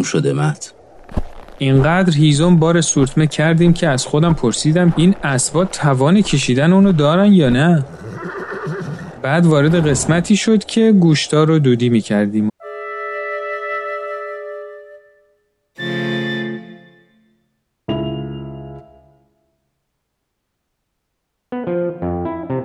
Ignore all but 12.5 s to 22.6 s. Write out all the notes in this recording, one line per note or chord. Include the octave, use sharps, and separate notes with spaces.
G#4 D5 E5
C#3 F3 A3 A6
C#2 E4 F7
B3
F3
F2
E4
C3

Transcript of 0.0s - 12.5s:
شده مت. اینقدر هیزم بار سورتمه کردیم که از خودم پرسیدم این اسبا توان کشیدن اونو دارن یا نه؟ بعد وارد قسمتی شد که گوشتا رو دودی می کردیم